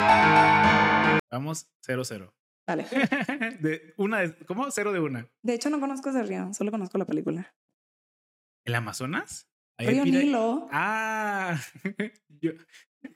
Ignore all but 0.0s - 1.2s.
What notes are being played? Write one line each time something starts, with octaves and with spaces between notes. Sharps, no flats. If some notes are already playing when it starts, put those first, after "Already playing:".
Already playing: G#2 E5 G#5
F#5 A5
D#3
F#5 A5
A1
D#3